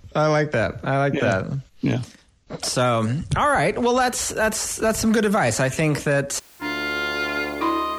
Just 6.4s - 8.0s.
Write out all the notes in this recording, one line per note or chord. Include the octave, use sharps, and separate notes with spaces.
D2 D4 F4
E4 D#5 B5 C6